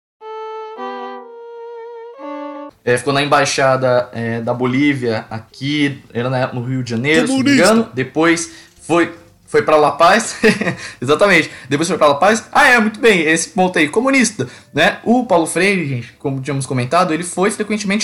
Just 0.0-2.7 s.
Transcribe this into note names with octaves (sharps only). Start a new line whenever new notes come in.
A4
B3 G4
A#4
D4 C#5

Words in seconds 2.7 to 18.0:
É, ficou na embaixada é, da Bolívia aqui, era no Rio de Janeiro, Comunista. se não me engano. Depois foi foi para La Paz, exatamente. Depois foi para La Paz. Ah, é, muito bem, esse ponto aí, comunista, né? O Paulo Freire, gente, como tínhamos comentado, ele foi frequentemente